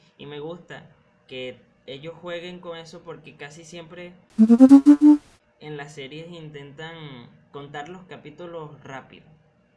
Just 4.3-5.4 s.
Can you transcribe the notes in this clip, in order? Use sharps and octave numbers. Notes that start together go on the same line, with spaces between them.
A3
A#3
C4
C#4
D4
D4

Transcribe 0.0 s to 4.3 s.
Y me gusta que ellos jueguen con eso porque casi siempre